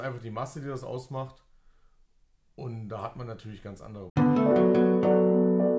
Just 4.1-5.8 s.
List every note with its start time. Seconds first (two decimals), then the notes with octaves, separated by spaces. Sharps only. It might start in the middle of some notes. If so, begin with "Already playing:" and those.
4.17 D3 B3
4.36 A3
4.46 F#4 A4 D5
4.56 F#3
4.75 F#3 B3
5.03 F#3 F#4 A4 D5
5.31 B3
5.60 F#4 A4 D5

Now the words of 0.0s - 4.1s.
einfach die Masse, die das ausmacht. Und da hat man natürlich ganz andere